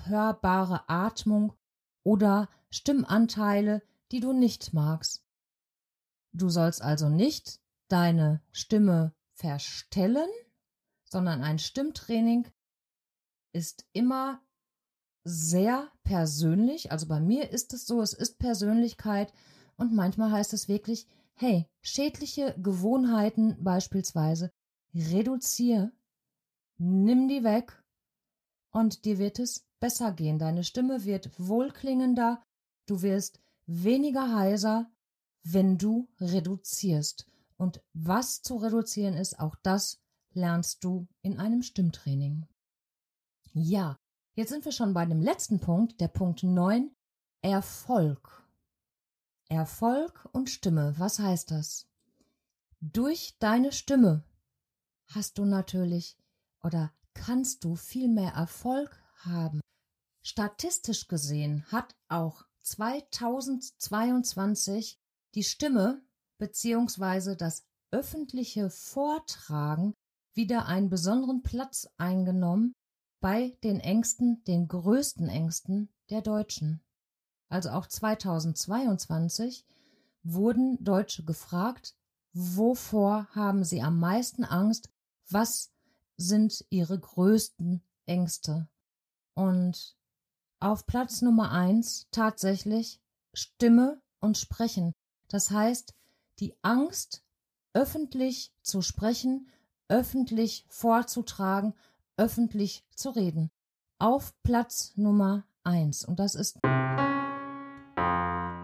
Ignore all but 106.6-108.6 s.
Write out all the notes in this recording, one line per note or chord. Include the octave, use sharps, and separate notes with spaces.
C3
C#4
F2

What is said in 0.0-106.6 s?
hörbare Atmung oder Stimmanteile, die du nicht magst. Du sollst also nicht deine Stimme verstellen, sondern ein Stimmtraining ist immer sehr persönlich. Also bei mir ist es so, es ist Persönlichkeit und manchmal heißt es wirklich, hey, schädliche Gewohnheiten beispielsweise reduziere, nimm die weg und dir wird es besser gehen. Deine Stimme wird wohlklingender, du wirst weniger heiser, wenn du reduzierst. Und was zu reduzieren ist, auch das lernst du in einem Stimmtraining. Ja, jetzt sind wir schon bei dem letzten Punkt, der Punkt 9, Erfolg. Erfolg und Stimme, was heißt das? Durch deine Stimme hast du natürlich oder kannst du viel mehr Erfolg haben. Statistisch gesehen hat auch 2022 die Stimme beziehungsweise das öffentliche Vortragen wieder einen besonderen Platz eingenommen bei den Ängsten, den größten Ängsten der Deutschen. Also auch 2022 wurden Deutsche gefragt, wovor haben sie am meisten Angst, was sind ihre größten Ängste. Und auf Platz Nummer eins tatsächlich Stimme und Sprechen. Das heißt, die Angst, öffentlich zu sprechen, öffentlich vorzutragen, öffentlich zu reden. Auf Platz Nummer eins. Und das ist